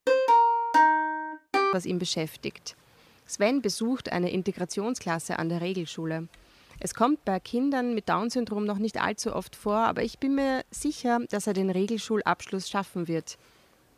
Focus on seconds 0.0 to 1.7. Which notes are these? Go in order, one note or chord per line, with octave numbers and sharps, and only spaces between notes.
C5
A#4
D#4
G4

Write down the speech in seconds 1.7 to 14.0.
was ihn beschäftigt. Sven besucht eine Integrationsklasse an der Regelschule. Es kommt bei Kindern mit Down-Syndrom noch nicht allzu oft vor, aber ich bin mir sicher, dass er den Regelschulabschluss schaffen wird.